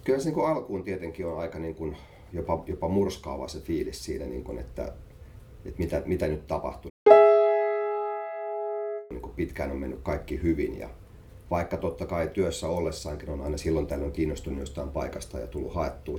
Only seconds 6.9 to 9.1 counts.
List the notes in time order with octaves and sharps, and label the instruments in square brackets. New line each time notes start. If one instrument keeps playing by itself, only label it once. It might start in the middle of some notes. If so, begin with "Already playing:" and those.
[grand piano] G#4 E5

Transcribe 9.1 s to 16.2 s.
Niin kuin pitkään on mennyt kaikki hyvin ja vaikka totta kai työssä ollessaankin on aina silloin tällöin kiinnostunut jostain paikasta ja tullut haettua